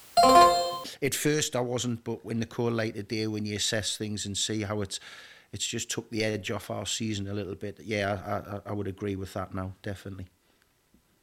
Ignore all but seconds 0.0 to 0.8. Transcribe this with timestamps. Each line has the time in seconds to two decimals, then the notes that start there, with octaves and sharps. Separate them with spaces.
0.17 F5
0.23 C4
0.29 C5
0.35 F4
0.41 C5